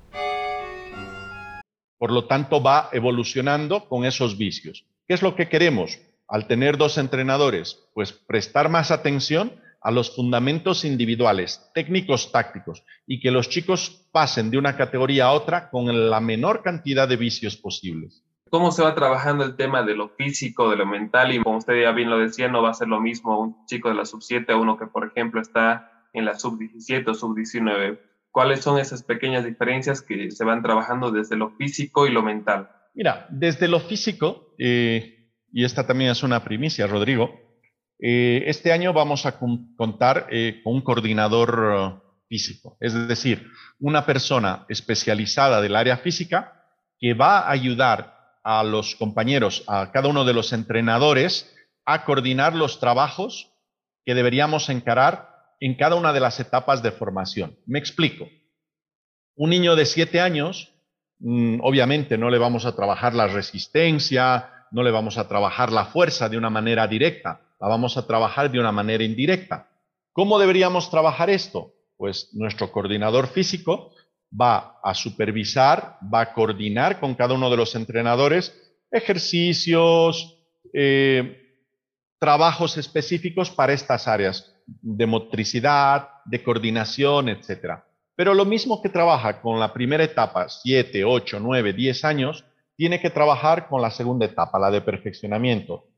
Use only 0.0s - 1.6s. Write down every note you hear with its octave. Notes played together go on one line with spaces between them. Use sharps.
G#4 D5 F#5 D6
F#4
G2 F5
G#5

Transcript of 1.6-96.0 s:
Por lo tanto, va evolucionando con esos vicios. ¿Qué es lo que queremos? Al tener dos entrenadores, pues prestar más atención a los fundamentos individuales, técnicos, tácticos, y que los chicos pasen de una categoría a otra con la menor cantidad de vicios posibles. ¿Cómo se va trabajando el tema de lo físico, de lo mental? Y como usted ya bien lo decía, no va a ser lo mismo un chico de la sub 7 a uno que, por ejemplo, está en la sub 17 o sub 19 ¿Cuáles son esas pequeñas diferencias que se van trabajando desde lo físico y lo mental? Mira, desde lo físico, eh, y esta también es una primicia, Rodrigo, eh, este año vamos a contar eh, con un coordinador físico, es decir, una persona especializada del área física que va a ayudar a los compañeros, a cada uno de los entrenadores, a coordinar los trabajos que deberíamos encarar en cada una de las etapas de formación. Me explico. Un niño de siete años, mm, obviamente no le vamos a trabajar la resistencia, no le vamos a trabajar la fuerza de una manera directa, la vamos a trabajar de una manera indirecta. ¿Cómo deberíamos trabajar esto? Pues nuestro coordinador físico va a supervisar, va a coordinar con cada uno de los entrenadores ejercicios, eh, trabajos específicos para estas áreas de motricidad, de coordinación, etc. Pero lo mismo que trabaja con la primera etapa, 7, 8, 9, 10 años, tiene que trabajar con la segunda etapa, la de perfeccionamiento.